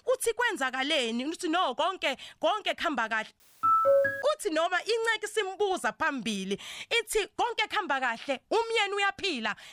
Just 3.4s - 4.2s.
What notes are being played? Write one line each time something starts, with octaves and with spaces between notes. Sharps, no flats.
E6
C#5
G#6